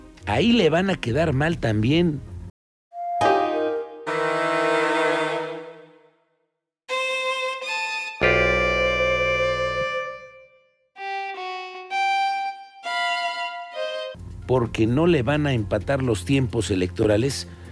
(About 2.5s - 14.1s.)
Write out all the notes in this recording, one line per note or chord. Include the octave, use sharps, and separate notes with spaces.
F5
D#4 F4 G4 D#5 G#5
A#4
D#3 E3
C5
A5 D#6
B1 F4 G4 C5 D5
G4
F#4
G5
F5 B5
C5 D#5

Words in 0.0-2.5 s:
Ahí le van a quedar mal también